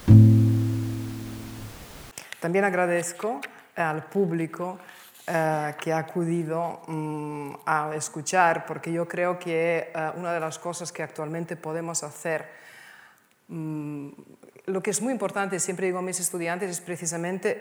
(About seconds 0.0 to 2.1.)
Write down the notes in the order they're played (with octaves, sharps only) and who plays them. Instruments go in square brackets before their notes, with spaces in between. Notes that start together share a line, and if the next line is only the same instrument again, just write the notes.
[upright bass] A2 C4